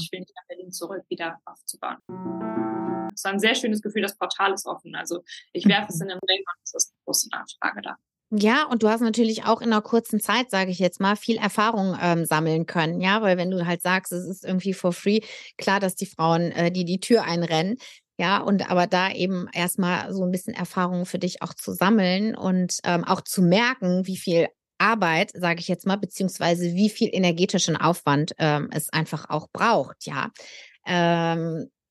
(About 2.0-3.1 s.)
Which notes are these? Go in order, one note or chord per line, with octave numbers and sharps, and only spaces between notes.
F#3
A2
A3
A2
F#3
A2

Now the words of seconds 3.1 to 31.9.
Es war ein sehr schönes Gefühl, das Portal ist offen. Also ich werfe mhm. es in den Ring und es ist eine große Nachfrage da. Ja, und du hast natürlich auch in einer kurzen Zeit, sage ich jetzt mal, viel Erfahrung ähm, sammeln können. Ja, weil wenn du halt sagst, es ist irgendwie for free, klar, dass die Frauen, äh, die die Tür einrennen, ja, und aber da eben erstmal so ein bisschen Erfahrung für dich auch zu sammeln und ähm, auch zu merken, wie viel Arbeit, sage ich jetzt mal, beziehungsweise wie viel energetischen Aufwand ähm, es einfach auch braucht, ja. Ähm,